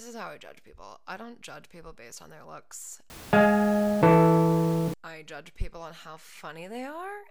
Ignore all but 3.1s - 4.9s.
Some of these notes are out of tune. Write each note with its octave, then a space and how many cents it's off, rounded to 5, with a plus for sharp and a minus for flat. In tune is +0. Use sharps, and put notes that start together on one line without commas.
G#3 +0 F5 +10 G#5 +30
E3 +0 A4 +0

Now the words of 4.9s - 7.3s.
I judge people on how funny they are